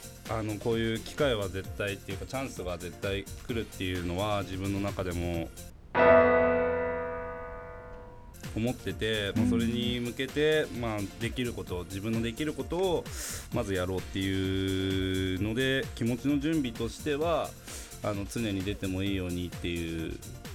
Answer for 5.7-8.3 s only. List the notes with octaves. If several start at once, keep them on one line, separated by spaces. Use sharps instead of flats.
F2 B3 E5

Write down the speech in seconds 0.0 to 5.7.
あのこういう機会は絶対っていうかチャンスが絶対来るっていうのは自分の中でも